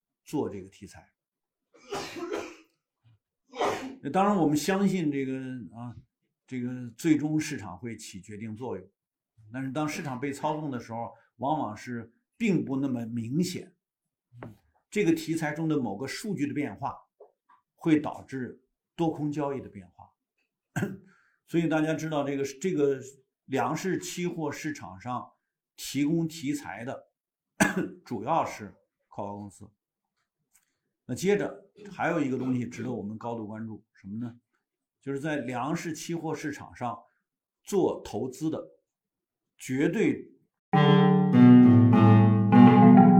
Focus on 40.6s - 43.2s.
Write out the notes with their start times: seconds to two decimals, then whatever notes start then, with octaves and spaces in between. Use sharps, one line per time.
40.73 D3 F#3
41.33 B2
41.63 A2
41.93 A2 G3
42.52 B2 G3
42.67 G3
42.82 E3
42.97 F#3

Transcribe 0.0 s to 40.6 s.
做这个题材。当然，我们相信这个啊，这个最终市场会起决定作用。但是当市场被操纵的时候，往往是并不那么明显。这个题材中的某个数据的变化，会导致多空交易的变化。所以大家知道，这个这个粮食期货市场上提供题材的，主要是跨国公司。那接着还有一个东西值得我们高度关注，什么呢？就是在粮食期货市场上做投资的。绝对